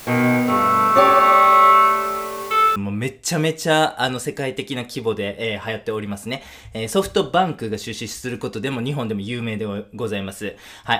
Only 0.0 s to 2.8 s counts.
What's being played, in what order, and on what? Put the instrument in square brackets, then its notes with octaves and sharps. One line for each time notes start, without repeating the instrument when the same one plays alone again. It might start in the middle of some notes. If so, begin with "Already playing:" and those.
[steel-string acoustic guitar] B2 [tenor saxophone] D#3
[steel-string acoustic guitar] G2 [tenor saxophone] A3
[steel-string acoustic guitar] G4 C#5 D5
[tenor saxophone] A4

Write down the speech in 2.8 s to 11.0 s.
もうめちゃめちゃ、あの、世界的な規模で、えー流行っておりますね。えーソフトバンクが出資することでも日本でも有名でございます。はい。